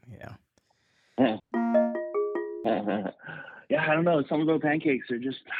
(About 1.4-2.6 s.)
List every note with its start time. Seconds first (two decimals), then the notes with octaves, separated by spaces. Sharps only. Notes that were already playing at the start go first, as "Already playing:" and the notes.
1.54 A#3 F4
1.74 D#5
1.95 F4
2.14 G#4
2.35 F4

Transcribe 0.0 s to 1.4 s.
Yeah.